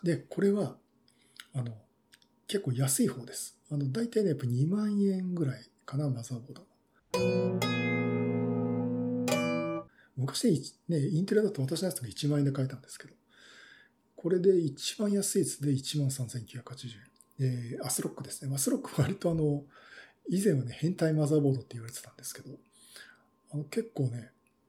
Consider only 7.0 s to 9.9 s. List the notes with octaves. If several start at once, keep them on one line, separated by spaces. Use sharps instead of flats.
A#2 F3 F#3 B4
B3 G#4
E3 D5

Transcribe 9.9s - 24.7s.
昔ね、インテレだと私のやつが1万円で買えたんですけど、これで一番安いやつで13,980円。えー、アスロックですね。アスロック割とあの、以前はね、変態マザーボードって言われてたんですけど、あの結構ね、